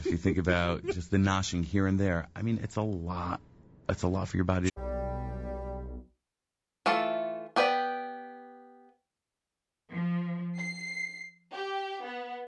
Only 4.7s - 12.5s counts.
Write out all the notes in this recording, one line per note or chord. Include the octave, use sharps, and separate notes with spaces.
B1 G3
E3 A3 F4 A4
B3 G4 B4 D5 G5
F3
C7
G4
B3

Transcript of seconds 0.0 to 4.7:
You think about just the noshing here and there. I mean, it's a lot. it's a lot for your body.